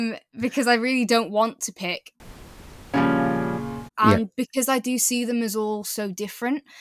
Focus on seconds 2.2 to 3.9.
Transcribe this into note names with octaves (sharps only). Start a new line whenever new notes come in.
A#2 C#3 F3 G3 C#4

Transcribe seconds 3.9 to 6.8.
And yeah. because I do see them as all so different,